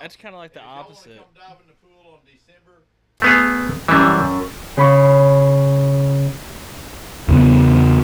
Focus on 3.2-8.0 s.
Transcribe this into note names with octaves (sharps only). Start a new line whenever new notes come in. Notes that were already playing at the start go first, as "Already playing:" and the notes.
A3 B3 G#4
F#2 E3 G3 E5
C#3 B5 C#6
E2 C#3 B3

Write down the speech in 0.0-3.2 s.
That's kind of like the And if y'all opposite. Come dive in the pool on December.